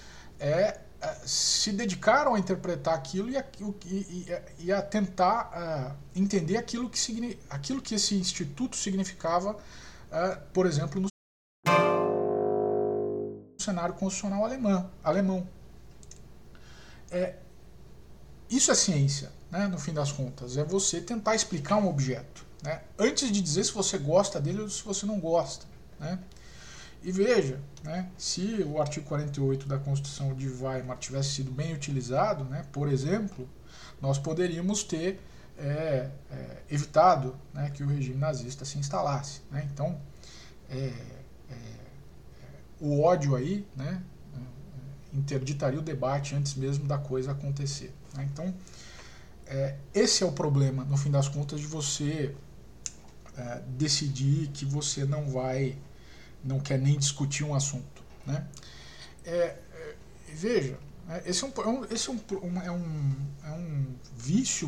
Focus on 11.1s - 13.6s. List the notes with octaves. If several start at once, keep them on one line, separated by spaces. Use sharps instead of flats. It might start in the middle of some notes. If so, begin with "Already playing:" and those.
G#1 F3 C5 D5